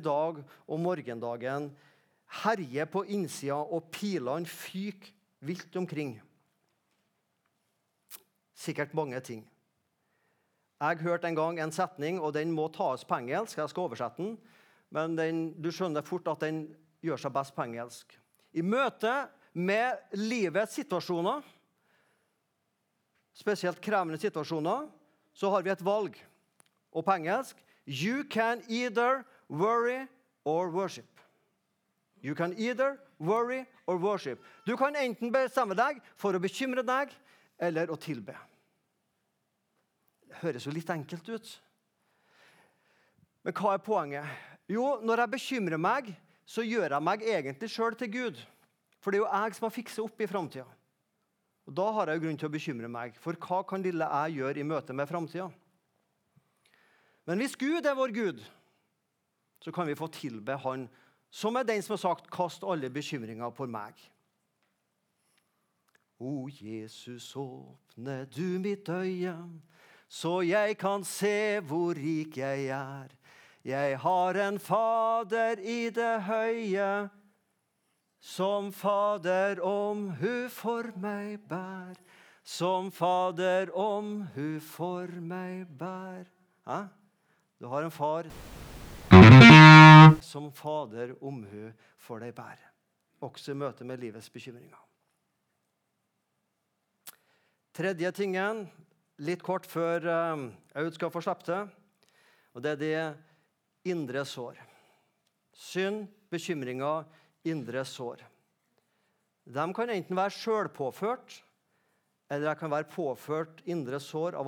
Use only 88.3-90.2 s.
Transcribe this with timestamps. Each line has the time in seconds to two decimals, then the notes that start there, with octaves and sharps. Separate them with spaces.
89.13 F#2
89.22 A2
89.31 C3
89.40 A#3
89.50 D#3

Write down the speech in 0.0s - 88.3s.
i dag og morgendagen herjer på innsida og pilene fyker vilt omkring? Sikkert mange ting. Jeg hørte en gang en setning, og den må tas på engelsk. Jeg skal oversette den, men den, du skjønner fort at den gjør seg best på engelsk. I møte med livets situasjoner, spesielt krevende situasjoner, så har vi et valg. Og på engelsk You can either worry or worship. You can either worry or worship. Du kan enten bestemme deg for å bekymre deg eller å tilbe. Høres jo litt enkelt ut. Men hva er poenget? Jo, når jeg bekymrer meg, så gjør jeg meg egentlig sjøl til Gud. For det er jo jeg som har fikset opp i framtida. Og da har jeg jo grunn til å bekymre meg. For hva kan lille jeg gjøre i møte med framtida? Men hvis Gud er vår Gud, så kan vi få tilbe Han som er den som har sagt 'kast alle bekymringer på meg'. O Jesus, åpne du mitt øye, så jeg kan se hvor rik jeg er. Jeg har en Fader i det høye, som Fader om hu for meg bær. Som Fader om hu for meg bær. Hæ? Du har en far